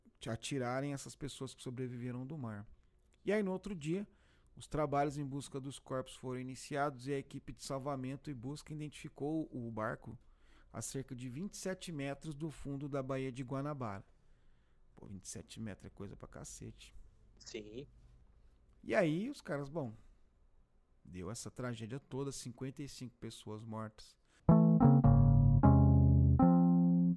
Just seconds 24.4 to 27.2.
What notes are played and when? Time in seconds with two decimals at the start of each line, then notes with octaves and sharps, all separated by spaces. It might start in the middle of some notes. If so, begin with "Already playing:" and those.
24.49 E3 A3
24.80 C#3 A#3 C4
25.04 F#1 G#2 C#3 A#3
25.63 E2 C3 G#3 C#4
26.39 F3 C4